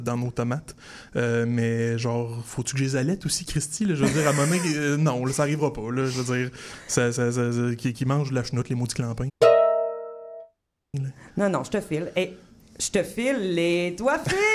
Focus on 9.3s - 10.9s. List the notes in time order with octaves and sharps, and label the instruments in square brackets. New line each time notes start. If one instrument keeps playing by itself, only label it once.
[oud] A#4 D#5 E5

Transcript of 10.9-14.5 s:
Là. Non, non, je te file. Et je te file les toi file.